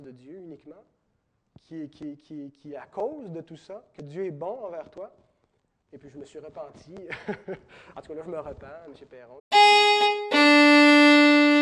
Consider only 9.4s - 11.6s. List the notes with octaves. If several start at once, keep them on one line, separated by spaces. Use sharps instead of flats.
G#4
D4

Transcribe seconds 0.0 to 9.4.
de Dieu uniquement qui, qui, qui, à cause de tout ça, que Dieu est bon envers toi et puis je me suis repenti. en tout cas, là, je me repens, M. Perron,